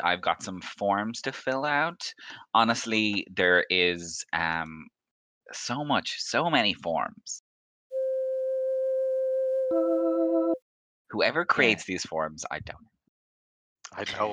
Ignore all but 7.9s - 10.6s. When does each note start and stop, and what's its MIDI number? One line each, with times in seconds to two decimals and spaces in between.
7.91 10.53 72
9.71 10.53 64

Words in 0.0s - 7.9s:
I've got some forms to fill out. Honestly, there is um so much, so many forms.